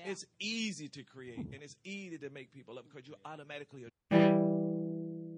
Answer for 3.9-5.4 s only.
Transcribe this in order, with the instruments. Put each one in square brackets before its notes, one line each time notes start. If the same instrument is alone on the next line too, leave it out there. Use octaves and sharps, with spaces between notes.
[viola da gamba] E3 G3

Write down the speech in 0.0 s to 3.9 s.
It's easy to create and it's easy to make people up because you automatically are